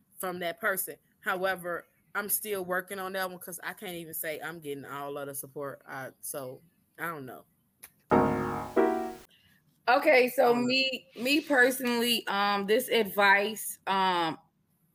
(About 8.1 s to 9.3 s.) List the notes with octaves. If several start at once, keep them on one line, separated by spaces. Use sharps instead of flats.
G#1 D2 D#3 A#5
A#3 E4 F#4 G4 A#4